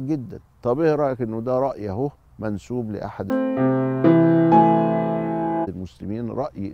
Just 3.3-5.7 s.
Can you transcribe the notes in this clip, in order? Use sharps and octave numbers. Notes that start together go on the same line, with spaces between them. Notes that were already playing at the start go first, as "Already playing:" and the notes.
Already playing: A3 C4
C3
E3
A3 G#5